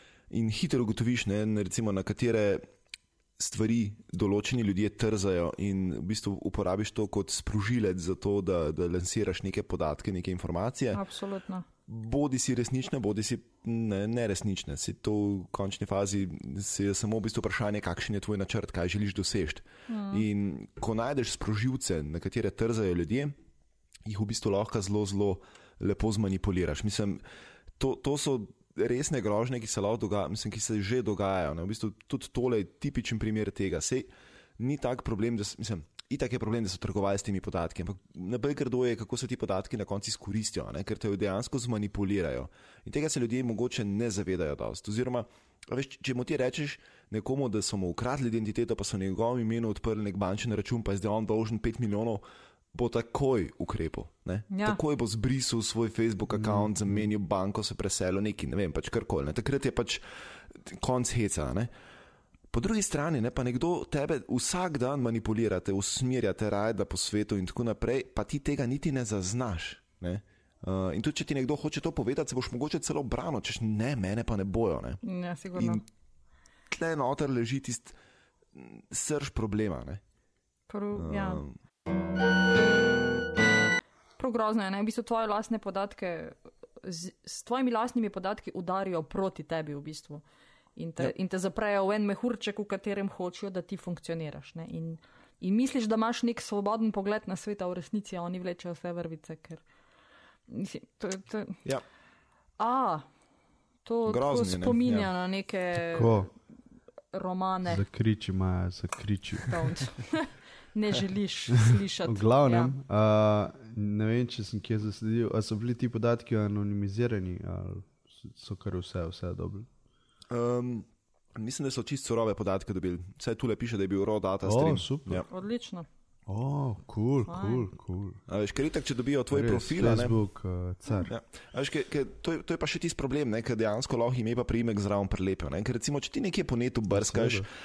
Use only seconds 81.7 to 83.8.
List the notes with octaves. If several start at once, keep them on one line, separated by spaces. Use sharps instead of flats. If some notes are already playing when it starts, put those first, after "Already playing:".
E2 F#3
A#4 G5 F#6
B2 G#3 A4
A2 D3 F3 A3 B3 E4 F#6 B6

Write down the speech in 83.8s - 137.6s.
Prav grozno je, da v bistvu tvoje lastne podatke, z, s tvojimi lastnimi podatki udarijo proti tebi v bistvu in te, ja. in te zaprejo v en mehurček, v katerem hočejo, da ti funkcioniraš. In, in misliš, da imaš nek svoboden pogled na svet, a v resnici oni vlečejo vse vrvice. Ker, mislim, to, to, ja. A, to Grozni, spominja ne? ja. na neke Tako. romane. Zakriči, Maja, zakriči. ne želiš slišati. V glavnem, ja. uh, ne vem, če sem kje zasledil, ali so bili ti podatki anonimizirani ali so kar vse, vse dobro. Um, mislim, da so čisto surove podatke dobili. Vse tu le piše, da je bil rod data. Oh, super. Ja. Odlično. Oh, kul, kul, kul. Veš, ker itak, če dobijo tvoj Res, profil, Facebook, ne, uh, car. Ja. Veš, ker, ker, to, je, to je pa še tisti problem, ker dejansko lahko ime pa primek zraven prelepijo. Ker recimo, če ti nekje po netu brskaš,